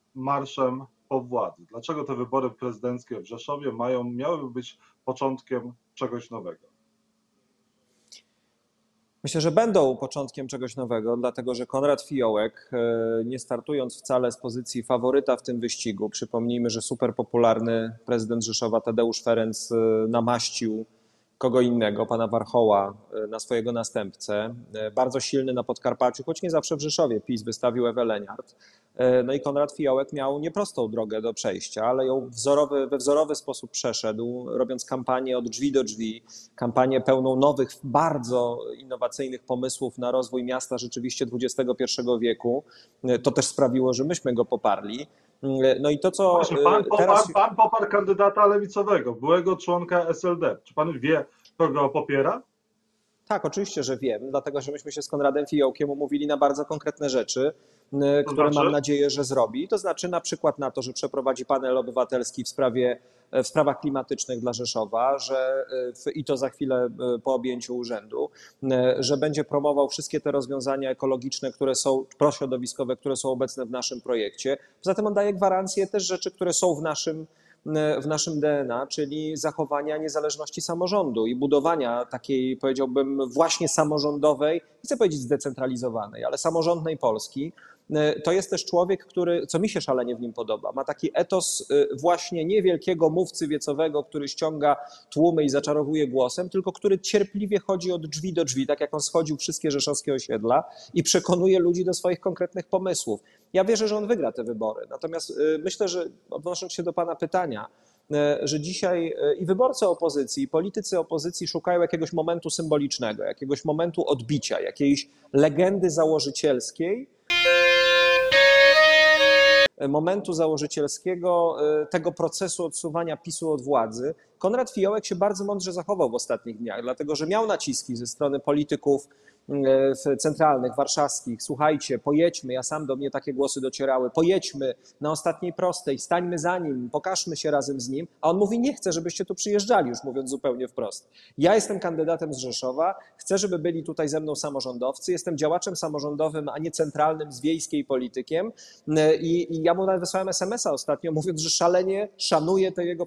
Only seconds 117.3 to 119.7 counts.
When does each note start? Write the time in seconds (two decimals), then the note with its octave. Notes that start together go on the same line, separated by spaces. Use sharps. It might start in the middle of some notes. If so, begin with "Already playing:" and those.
Already playing: F4
117.45 C5
118.32 D#4 C#5
118.75 D#5
119.19 C#5